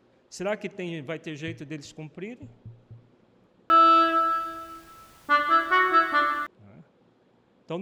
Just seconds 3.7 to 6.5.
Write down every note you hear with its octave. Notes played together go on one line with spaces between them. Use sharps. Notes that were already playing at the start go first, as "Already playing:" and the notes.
Already playing: E4
D4
E4
F#4
E4
D4